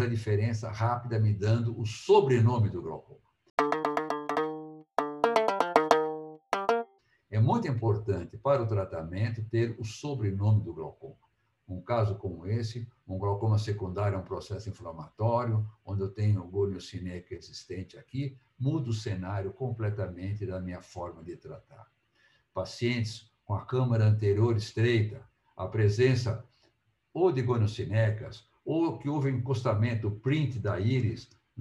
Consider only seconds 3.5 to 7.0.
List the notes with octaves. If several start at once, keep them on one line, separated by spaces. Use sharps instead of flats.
D3
D#3
D3
D#3
D3
D3
D#3
D3
A#3
A3
G3
F3
D#3
D#3
G3
A#3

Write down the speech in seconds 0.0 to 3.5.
a diferença rápida me dando o sobrenome do glaucoma.